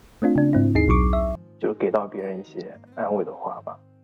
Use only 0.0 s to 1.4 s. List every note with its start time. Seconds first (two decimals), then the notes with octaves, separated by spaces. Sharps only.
0.22 A3 C4 D4 F4
0.36 C#3 D4
0.53 G#2 C4 E4
0.75 D#2 D#4 G#4 C7
0.88 B1 F#3 C#6 D6
1.13 E5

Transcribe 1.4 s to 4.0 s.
就给到别人一些安慰的话吧。